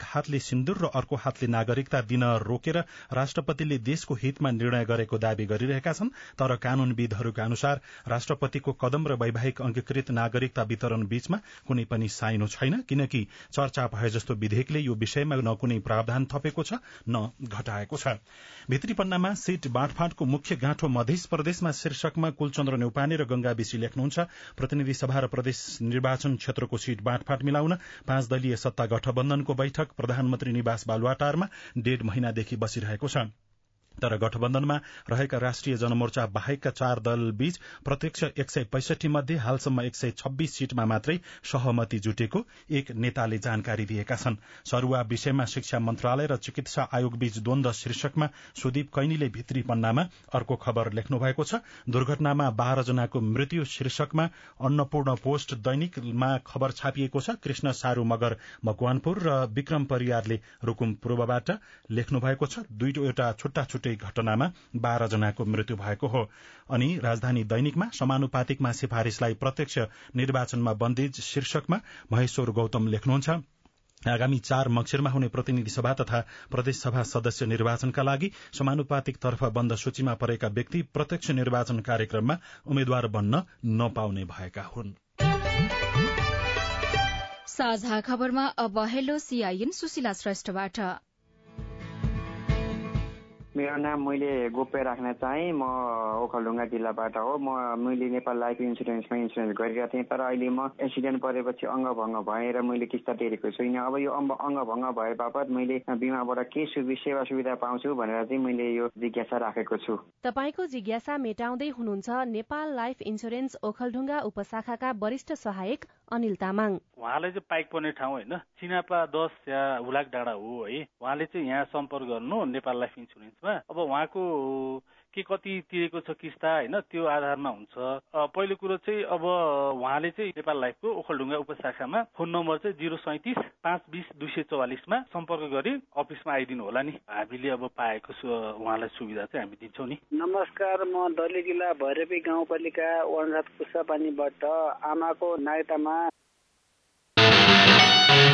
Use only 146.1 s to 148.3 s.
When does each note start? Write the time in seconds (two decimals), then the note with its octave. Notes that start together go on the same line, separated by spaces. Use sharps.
147.18 A2
147.32 G2
147.48 G2
147.67 B1
147.79 F#5
148.09 C#3